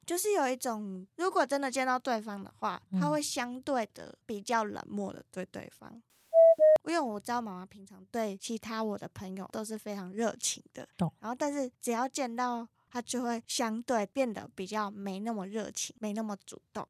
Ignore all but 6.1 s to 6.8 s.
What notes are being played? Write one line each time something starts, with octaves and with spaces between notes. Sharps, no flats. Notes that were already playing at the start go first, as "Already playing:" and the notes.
E5
D#5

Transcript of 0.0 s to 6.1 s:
就是有一种，如果真的见到对方的话，嗯他会相对的比较冷漠的对对方。